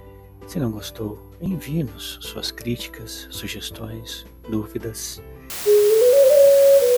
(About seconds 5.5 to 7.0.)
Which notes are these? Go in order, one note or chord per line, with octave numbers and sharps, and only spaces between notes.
G#4
A4
B4
C#5
C5
D5
C#5
B4